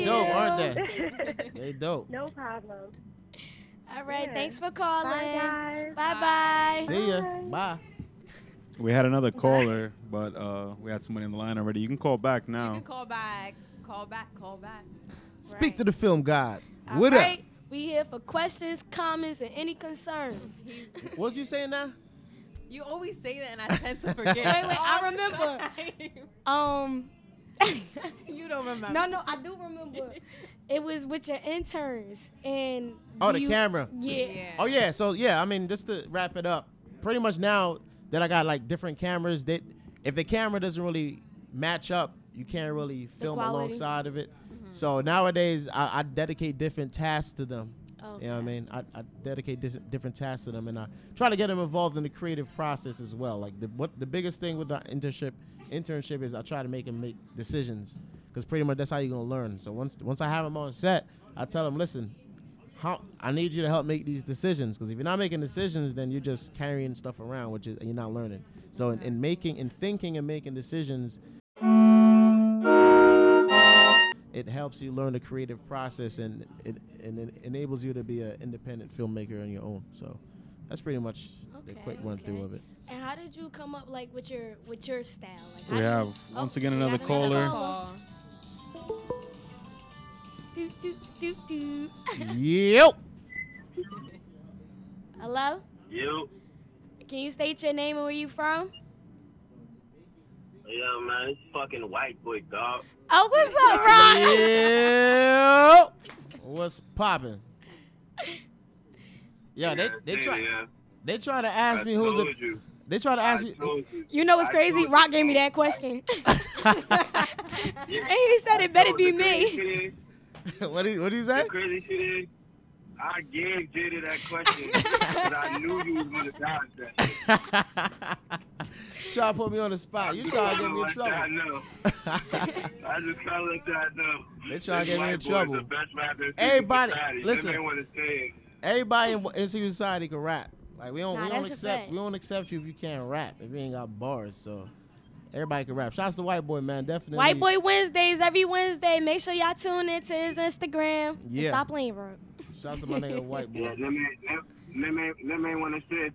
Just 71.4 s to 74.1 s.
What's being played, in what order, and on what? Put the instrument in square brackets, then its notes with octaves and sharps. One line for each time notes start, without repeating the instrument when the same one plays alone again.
[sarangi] A3 [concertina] F#4
[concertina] D#4 A#4 F6 [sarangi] F#4
[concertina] G#3 C4 E5 [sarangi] A#5